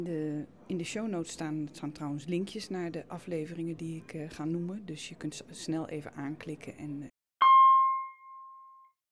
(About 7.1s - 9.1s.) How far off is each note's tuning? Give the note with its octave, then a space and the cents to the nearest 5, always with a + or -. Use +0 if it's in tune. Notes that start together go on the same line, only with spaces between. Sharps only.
C6 +30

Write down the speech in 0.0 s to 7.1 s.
de, in de show notes staan, staan trouwens linkjes naar de afleveringen die ik uh, ga noemen. Dus je kunt snel even aanklikken en,